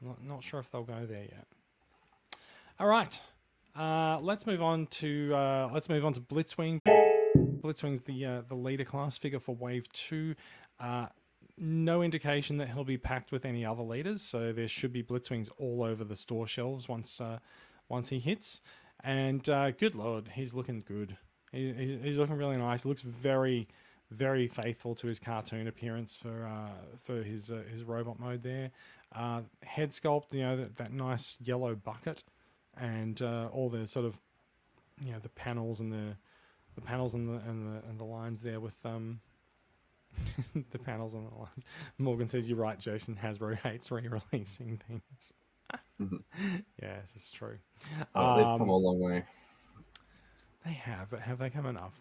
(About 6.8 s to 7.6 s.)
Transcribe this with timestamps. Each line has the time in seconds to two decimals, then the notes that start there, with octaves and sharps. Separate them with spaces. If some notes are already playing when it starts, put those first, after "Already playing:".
6.86 G#4 A4 D#5 E5 F#5 G#5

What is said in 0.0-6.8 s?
Not, not sure if they'll go there yet. All right. Uh, let's move on to uh, let's move on to Blitzwing.